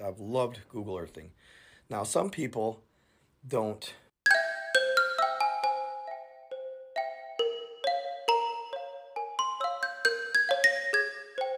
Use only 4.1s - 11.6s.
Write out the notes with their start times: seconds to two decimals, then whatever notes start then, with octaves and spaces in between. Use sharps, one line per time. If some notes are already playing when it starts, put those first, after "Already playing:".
4.26 G#6
4.31 E5 G5 G6
4.75 C5 G6
4.97 F6
5.18 E5 G5 E6
5.41 G#5
5.63 C5 G#5
6.07 E5 G5
6.51 C5
6.96 E5 G5
7.39 A#4
7.84 C#5 F5
8.28 A#4 A#5
8.73 C#5 F5
9.16 A#4 G#5
9.39 C6
9.60 C#5 F5 E6
9.83 G6
10.05 A#4 G6
10.35 G#6
10.49 C#5 F5
10.64 A#6
10.93 G#4 G#6
11.38 C5 G5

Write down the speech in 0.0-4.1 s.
I've loved Google Earthing. Now, some people don't,